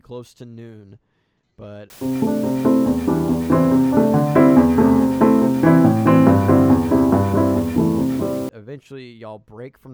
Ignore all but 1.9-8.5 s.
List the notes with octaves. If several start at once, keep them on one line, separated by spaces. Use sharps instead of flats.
C3
A3 D4
C3
A3 C4 E4
E2
E3 G3 D4
E2
E3 C4 E4
C3
A3 D4
D3
G3 C4 E4
E2
C3 A3
C3
A3 C4 E4
C3
E3 C4 E4
A2
E3 C4 E4
G2
D3 G3 C4 E4
E2
C3 G3 C4 E4
G2
G3 C4 E4
E2
E3 A3 E4
C3
G3 C4 E4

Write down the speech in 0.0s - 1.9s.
close to noon, but